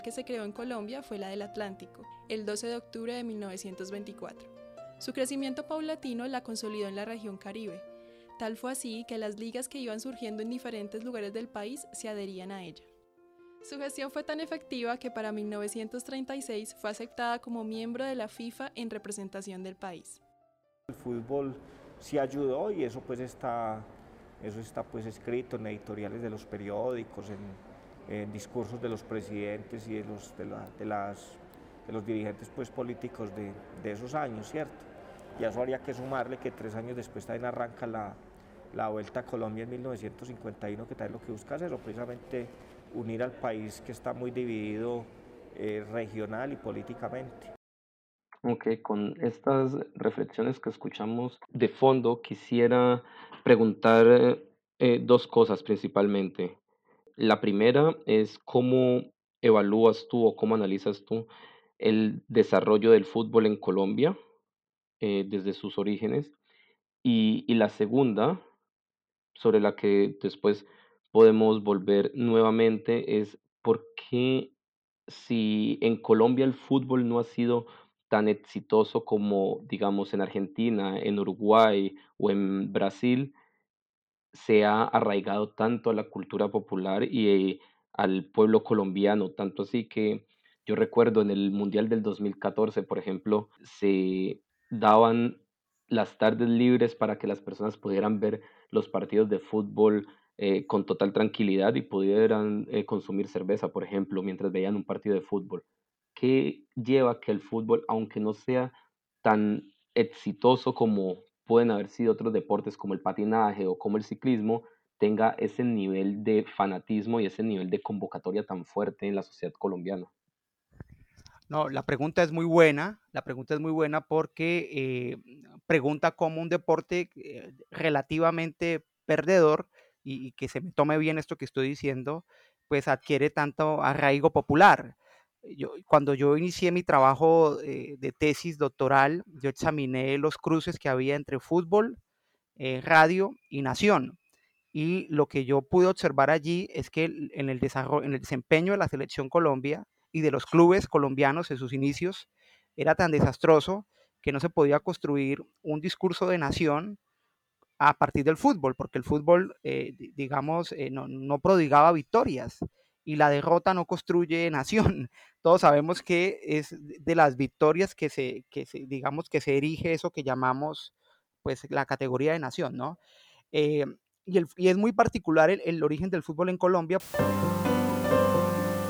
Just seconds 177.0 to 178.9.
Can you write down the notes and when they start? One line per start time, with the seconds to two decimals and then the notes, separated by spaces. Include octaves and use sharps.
177.14 D5
177.19 G2 C4 C5
177.43 F3
177.65 B3 D4 B4
177.89 B3
178.04 D5
178.11 G2 C4 C5
178.34 F3
178.57 D4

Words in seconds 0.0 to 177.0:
que se creó en Colombia fue la del Atlántico, el 12 de octubre de 1924. Su crecimiento paulatino la consolidó en la región Caribe. Tal fue así que las ligas que iban surgiendo en diferentes lugares del país se adherían a ella. Su gestión fue tan efectiva que para 1936 fue aceptada como miembro de la FIFA en representación del país. El fútbol sí ayudó y eso pues está, eso está pues escrito en editoriales de los periódicos, en, en discursos de los presidentes y de los, de, la, de las, de los dirigentes pues políticos de, de, esos años, ¿cierto? Y a eso habría que sumarle que tres años después también arranca la, la Vuelta a Colombia en 1951, que también lo que busca es precisamente unir al país que está muy dividido eh, regional y políticamente. Ok, con estas reflexiones que escuchamos de fondo, quisiera preguntar eh, dos cosas principalmente. La primera es cómo evalúas tú o cómo analizas tú el desarrollo del fútbol en Colombia eh, desde sus orígenes. Y, y la segunda, sobre la que después podemos volver nuevamente es por qué si en Colombia el fútbol no ha sido tan exitoso como, digamos, en Argentina, en Uruguay o en Brasil, se ha arraigado tanto a la cultura popular y al pueblo colombiano, tanto así que yo recuerdo en el Mundial del 2014, por ejemplo, se daban las tardes libres para que las personas pudieran ver los partidos de fútbol eh, con total tranquilidad y pudieran eh, consumir cerveza, por ejemplo, mientras veían un partido de fútbol. ¿Qué lleva que el fútbol, aunque no sea tan exitoso como pueden haber sido otros deportes como el patinaje o como el ciclismo, tenga ese nivel de fanatismo y ese nivel de convocatoria tan fuerte en la sociedad colombiana? No, la pregunta es muy buena, la pregunta es muy buena porque eh, pregunta cómo un deporte eh, relativamente perdedor y, que se me tome bien esto que estoy diciendo, pues adquiere tanto arraigo popular. Yo, cuando yo inicié mi trabajo eh, de tesis doctoral, yo examiné los cruces que había entre fútbol, eh, radio y nación. Y lo que yo pude observar allí es que en el, desarrollo, en el desempeño de la selección Colombia y de los clubes colombianos en sus inicios era tan desastroso que no se podía construir un discurso de nación a partir del fútbol, porque el fútbol, eh, digamos, eh, no, prodigaba victorias y la derrota no construye nación. Todos sabemos que es de las victorias que se, que se digamos, que se erige eso que llamamos, pues, la categoría de nación, ¿no? Eh, y, el, y, es muy particular el, el, origen del fútbol en Colombia